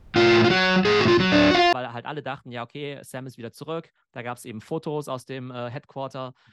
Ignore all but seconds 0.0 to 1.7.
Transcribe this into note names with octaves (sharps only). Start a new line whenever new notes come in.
A2 F4
F4
F#3 F#4
A2 G#4
F#4
F4
F#3
D4
F#4
F4